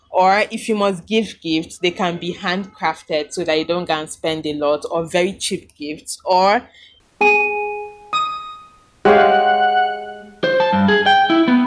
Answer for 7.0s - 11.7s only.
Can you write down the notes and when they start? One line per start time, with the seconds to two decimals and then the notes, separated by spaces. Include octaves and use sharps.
7.21 G#4 G#5 D#7
8.13 D#6
9.05 G#3 G4 C#5 F5 F#5
10.44 C5
10.60 A5
10.73 G2
10.88 G#4
11.06 G5
11.30 E4
11.48 B3